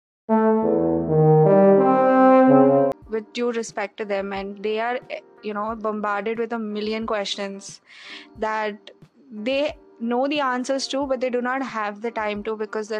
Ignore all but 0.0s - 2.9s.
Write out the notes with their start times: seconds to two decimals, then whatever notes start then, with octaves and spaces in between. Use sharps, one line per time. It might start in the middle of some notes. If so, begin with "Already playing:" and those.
0.29 A3
0.63 E2
1.08 D#3
1.45 G3
1.79 C4
2.49 C#3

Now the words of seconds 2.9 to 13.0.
with due respect to them, and they are, you know, bombarded with a million questions that they know the answers to but they do not have the time to because there